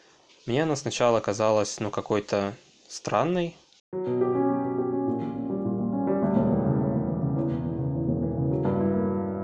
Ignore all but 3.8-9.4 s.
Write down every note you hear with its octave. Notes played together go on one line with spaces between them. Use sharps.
F#3
B2
G4
C#4
F#3
B2
G4
C#4
A#2
A#1
C#4
G3
A#2
A#1
C#4
G3
D2
E1
E3
C#3
D2
E1
E3
C#3
E2
E1
E3
C#3
E2
E1
E3
C#3
F#3
G2
E4
A#3
F#3